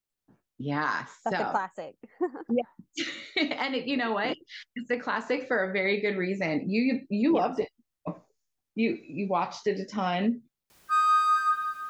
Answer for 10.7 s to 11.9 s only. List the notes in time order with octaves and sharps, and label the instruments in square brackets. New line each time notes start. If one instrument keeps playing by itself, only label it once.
[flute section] D#6 G6